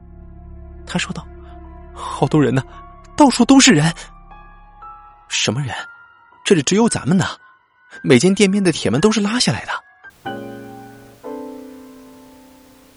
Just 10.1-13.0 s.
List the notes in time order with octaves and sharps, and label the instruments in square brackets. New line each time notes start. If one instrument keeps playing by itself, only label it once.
[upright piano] A#2 G#3 C#4 G5 F#6 F#7
C4 D4 A4 B4